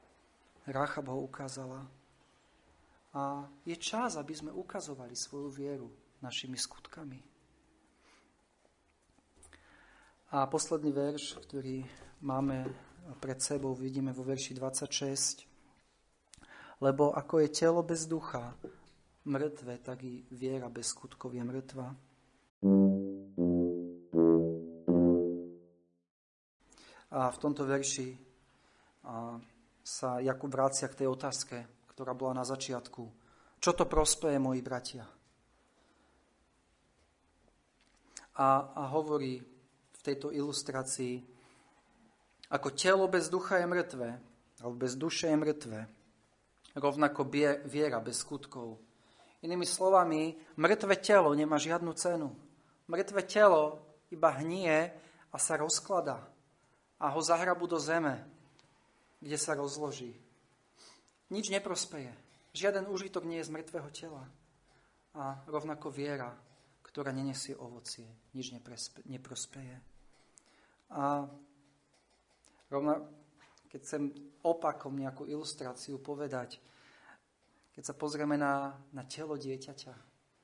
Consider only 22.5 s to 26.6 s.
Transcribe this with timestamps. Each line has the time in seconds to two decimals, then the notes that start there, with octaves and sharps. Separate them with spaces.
22.63 G2
23.38 F2
24.14 E2
24.88 F2